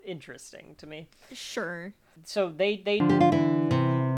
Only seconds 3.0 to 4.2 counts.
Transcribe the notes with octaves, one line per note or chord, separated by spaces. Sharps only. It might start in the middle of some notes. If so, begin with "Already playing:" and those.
Already playing: D3 F3
G4
F4
E3 E4
C3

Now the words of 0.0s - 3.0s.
interesting to me. Sure. so they they